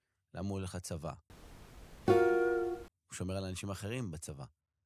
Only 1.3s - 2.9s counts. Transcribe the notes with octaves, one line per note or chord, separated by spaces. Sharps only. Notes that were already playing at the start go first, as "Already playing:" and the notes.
F4 F#4 A#4